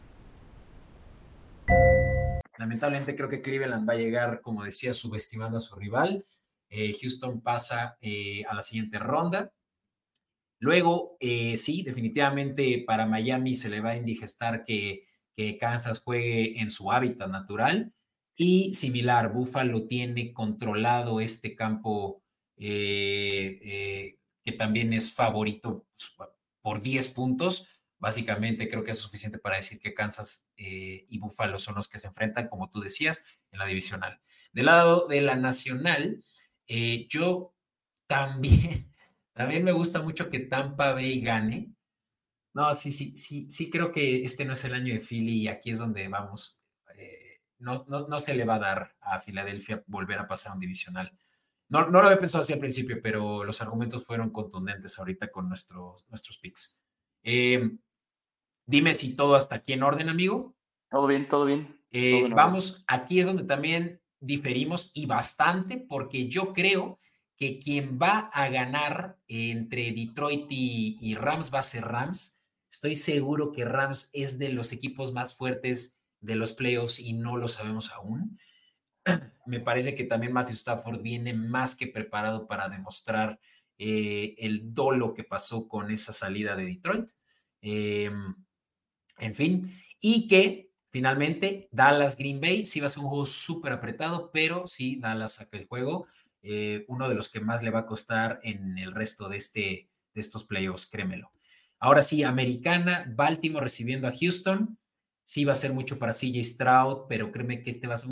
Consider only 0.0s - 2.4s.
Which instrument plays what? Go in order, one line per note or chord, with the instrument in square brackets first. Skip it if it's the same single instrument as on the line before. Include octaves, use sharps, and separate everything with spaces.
[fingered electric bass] D1 C2 F#2 [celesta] C5 F5 B6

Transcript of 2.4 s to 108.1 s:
Lamentablemente creo que Cleveland va a llegar, como decía, subestimando a su rival. Eh, Houston pasa eh, a la siguiente ronda. Luego, eh, sí, definitivamente para Miami se le va a indigestar que, que Kansas juegue en su hábitat natural. Y similar, Buffalo tiene controlado este campo que también es favorito pues, por 10 puntos. Básicamente creo que es suficiente para decir que Kansas y Buffalo son los que se enfrentan, como tú decías, en la divisional. Del lado de la nacional, yo también, también me gusta mucho que Tampa Bay gane. No, sí, sí, sí, sí creo que este no es el año de Philly y aquí es donde vamos no, no, se le va a dar a Filadelfia volver a pasar un divisional. No, no lo había pensado así al principio, pero los argumentos fueron contundentes ahorita con nuestros, nuestros picks. Eh, dime si todo hasta aquí en orden, amigo. Todo bien, todo bien. Eh, vamos, aquí es donde también diferimos y bastante, porque yo creo que quien va a ganar entre Detroit y, Rams va a ser Rams. Estoy seguro que Rams es de los equipos más fuertes de los playoffs y no lo sabemos aún. Me parece que también Matthew Stafford viene más que preparado para demostrar eh, el dolo que pasó con esa salida de Detroit. Em, en fin, y que finalmente Dallas Green Bay sí va a ser un juego súper apretado, pero sí Dallas saca el juego, eh, uno de los que más le va a costar en el resto de, este, de estos playoffs, créemelo. Ahora sí, americana, Baltimore recibiendo a Houston. Sí va a ser mucho para CJ Stroud, pero créeme que este va a ser